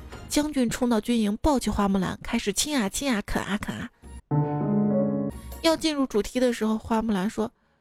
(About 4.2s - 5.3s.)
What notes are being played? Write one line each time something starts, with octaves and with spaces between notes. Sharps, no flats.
D3
G#3
C#4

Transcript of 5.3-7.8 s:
要进入主题的时候，花木兰说